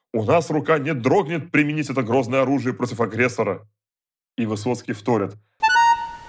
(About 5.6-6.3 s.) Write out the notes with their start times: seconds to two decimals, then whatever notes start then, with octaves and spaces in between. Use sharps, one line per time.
5.63 A5
5.69 F#6
5.75 A#5